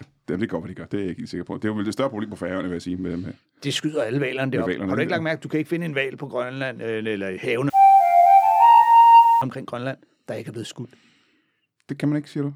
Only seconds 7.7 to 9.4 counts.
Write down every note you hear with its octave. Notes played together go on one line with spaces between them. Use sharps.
G5
F5
F5
G5
A5
A#5